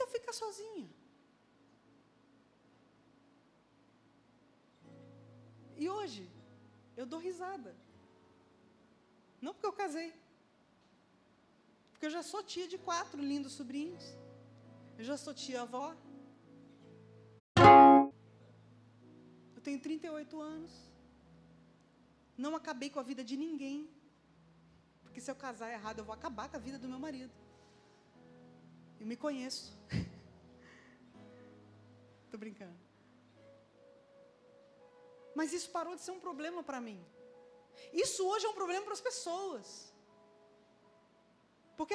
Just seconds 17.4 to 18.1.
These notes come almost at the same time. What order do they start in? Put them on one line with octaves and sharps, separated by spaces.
F4 C#4 G#4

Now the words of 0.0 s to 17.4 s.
eu ficar sozinha? E hoje, eu dou risada. Não porque eu casei. Porque eu já sou tia de quatro lindos sobrinhos. Eu já sou tia-avó.